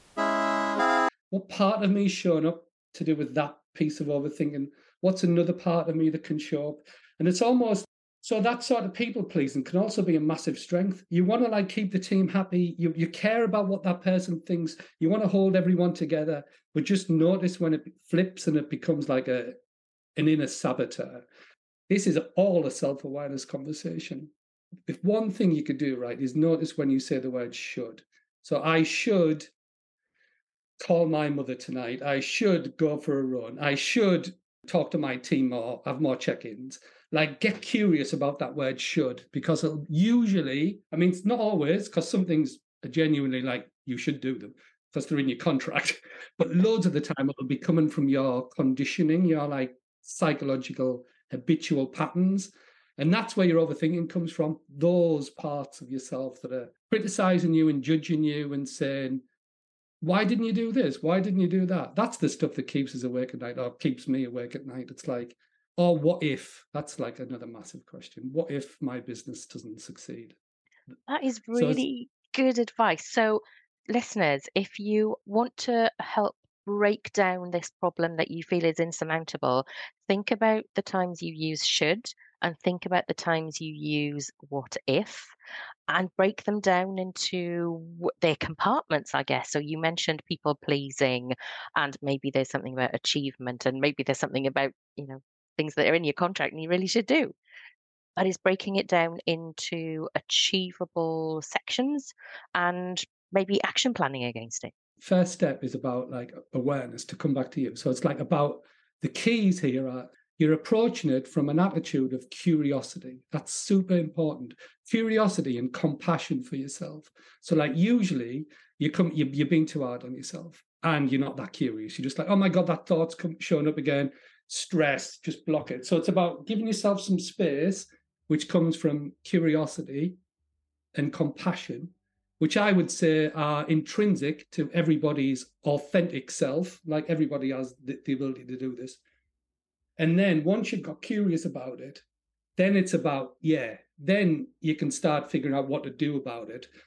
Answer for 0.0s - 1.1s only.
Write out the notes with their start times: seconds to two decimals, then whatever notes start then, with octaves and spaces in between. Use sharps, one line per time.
0.17 G#3 C#4 E4 G#4 E5
0.78 C4 E4 G#4 F5
0.88 F5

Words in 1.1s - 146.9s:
What part of me is showing up to do with that piece of overthinking? What's another part of me that can show up? And it's almost so that sort of people pleasing can also be a massive strength. You want to like keep the team happy. You you care about what that person thinks. You want to hold everyone together, but just notice when it flips and it becomes like a an inner saboteur. This is all a self-awareness conversation. If one thing you could do right is notice when you say the word should. So I should call my mother tonight. I should go for a run. I should talk to my team more, have more check-ins like get curious about that word should because usually i mean it's not always because some things are genuinely like you should do them because they're in your contract but loads of the time it'll be coming from your conditioning You're like psychological habitual patterns and that's where your overthinking comes from those parts of yourself that are criticizing you and judging you and saying why didn't you do this why didn't you do that that's the stuff that keeps us awake at night or keeps me awake at night it's like oh, what if? That's like another massive question. What if my business doesn't succeed? That is really so good advice. So, listeners, if you want to help break down this problem that you feel is insurmountable, think about the times you use should and think about the times you use what if and break them down into their compartments, I guess. So you mentioned people pleasing, and maybe there's something about achievement, and maybe there's something about, you know, things that are in your contract and you really should do. But it's breaking it down into achievable sections and maybe action planning against it. First step is about like awareness to come back to you. So it's like about the keys here are you're approaching it from an attitude of curiosity. That's super important. Curiosity and compassion for yourself. So, like, usually you come, you, you're being too hard on yourself, and you're not that curious. You're just like, oh my god, that thought's come, showing up again stress, just block it. So it's about giving yourself some space, which comes from curiosity and compassion, which I would say are intrinsic to everybody's authentic self. Like everybody has the, the ability to do this. And then once you've got curious about it, then it's about, yeah, then you can start figuring out what to do about it.